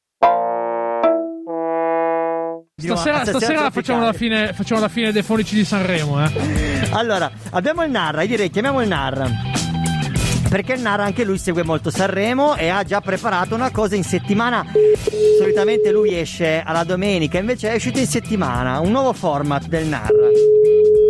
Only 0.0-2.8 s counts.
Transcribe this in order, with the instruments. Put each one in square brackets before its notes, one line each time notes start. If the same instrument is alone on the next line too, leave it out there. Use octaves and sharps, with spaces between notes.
[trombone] A#2 [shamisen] F3 F5 B5
[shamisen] E4
[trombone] E3